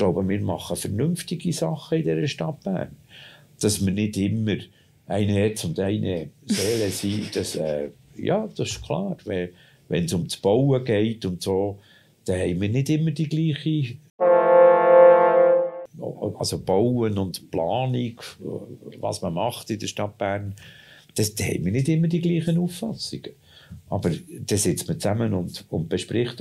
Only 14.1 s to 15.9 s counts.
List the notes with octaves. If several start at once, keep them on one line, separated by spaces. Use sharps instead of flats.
E3 F3 A3 C5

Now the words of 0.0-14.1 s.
glaube, wir machen vernünftige Sachen in dieser Stadt Bern. Dass wir nicht immer eine Herz und eine Seele sind, das, äh, ja, das ist klar. Wenn, wenn es um das Bauen geht und so, dann haben wir nicht immer die gleiche